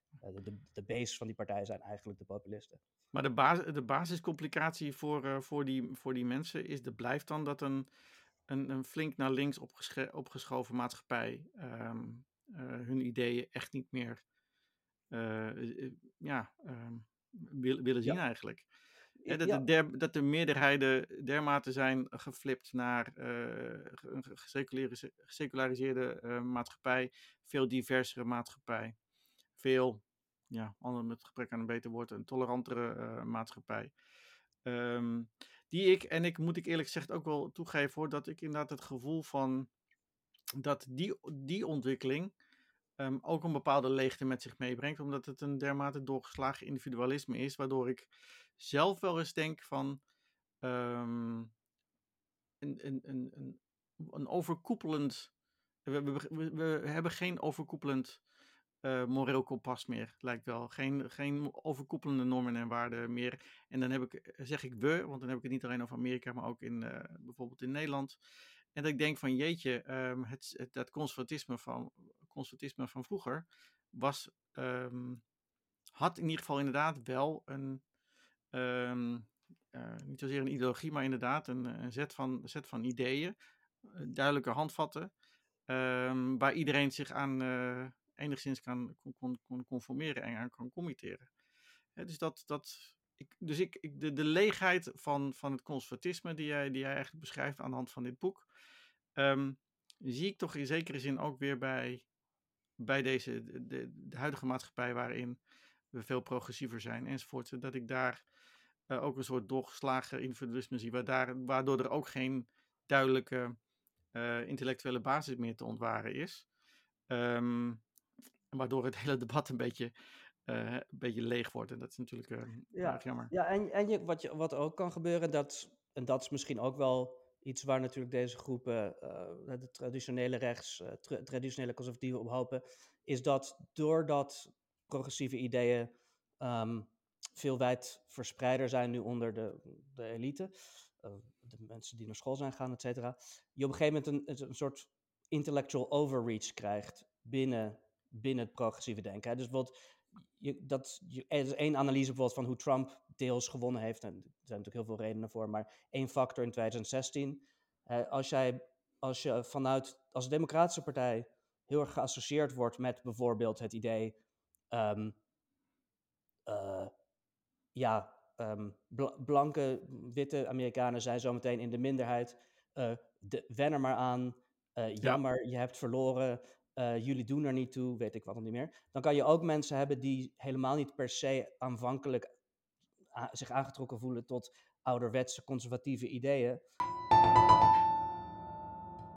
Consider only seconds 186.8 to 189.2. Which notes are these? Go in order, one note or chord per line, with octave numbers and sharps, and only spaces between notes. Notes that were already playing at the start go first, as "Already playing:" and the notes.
Already playing: B5
A5
A5
B5
B5
A5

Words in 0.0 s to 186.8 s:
eh, de, de base van die partij zijn eigenlijk de populisten. Maar de, basis, de basiscomplicatie voor, uh, voor, die, voor die mensen is, de blijft dan dat een, een, een flink naar links opgeschoven maatschappij um, uh, hun ideeën echt niet meer ja, uh, wil, willen zien ja. eigenlijk. Ja, dat, de der, dat de meerderheden dermate zijn geflipt naar een geseculariseerde maatschappij, veel diversere maatschappij, veel, ja, onder met gebrek aan een beter woord, een tolerantere maatschappij. Um, die ik, en ik moet ik eerlijk gezegd ook wel toegeven hoor, dat ik inderdaad het gevoel van dat die, die ontwikkeling um, ook een bepaalde leegte met zich meebrengt, omdat het een dermate doorgeslagen individualisme is, waardoor ik zelf wel eens denk van um, een, een, een, een, overkoepelend. We, we, hebben geen overkoepelend uh, moreel kompas meer, lijkt wel. Geen, geen overkoepelende normen en waarden meer. En dan heb ik, zeg ik we, want dan heb ik het niet alleen over Amerika, maar ook in uh, bijvoorbeeld in Nederland. En dat ik denk van jeetje, um, het, dat conservatisme van, conservatisme van vroeger was, um, had in ieder geval inderdaad wel een, um, uh, niet zozeer een ideologie, maar inderdaad een, een set, van, set van ideeën, eh, duidelijke handvatten, waar iedereen zich aan uh, enigszins kan, kon, kon conformeren en aan kan committeren. dus dat, dat, ik, dus ik, de, de leegheid van, van het conservatisme die jij, die jij eigenlijk beschrijft aan de hand van dit boek, um, zie ik toch in zekere zin ook weer bij, bij deze, de, de, huidige maatschappij waarin we veel progressiever zijn enzovoort. Dat ik daar uh, ook een soort doorgeslagen individualisme zie, waardoor, er ook geen duidelijke uh, intellectuele basis meer te ontwaren is. Um, waardoor het hele debat een beetje een beetje leeg wordt. En dat is natuurlijk uh, ja. jammer. Ja, en, en je, wat, je, wat ook kan gebeuren, dat, en dat is misschien ook wel iets waar natuurlijk deze groepen, uh, de traditionele rechts, tra traditionele conservatieven op hopen, is dat doordat progressieve ideeën um, veel wijd verspreider zijn nu onder de, de elite, de mensen die naar school zijn gaan, et cetera, je op een gegeven moment een, een soort intellectual overreach krijgt binnen, binnen het progressieve denken. Dus bijvoorbeeld je, dat, je, er is één analyse bijvoorbeeld van hoe Trump deels gewonnen heeft. En er zijn natuurlijk heel veel redenen voor, maar één factor in 2016. Uh, als, jij, als je vanuit, als de Democratische Partij heel erg geassocieerd wordt met bijvoorbeeld het idee, um, uh, ja, um, blanke, witte Amerikanen zijn zometeen in de minderheid. Uh, de, wen er maar aan. jammer, ja. je hebt verloren. Uh, jullie doen er niet toe, weet ik wat nog niet meer. Dan kan je ook mensen hebben die helemaal niet per se aanvankelijk zich aangetrokken voelen tot ouderwetse conservatieve ideeën,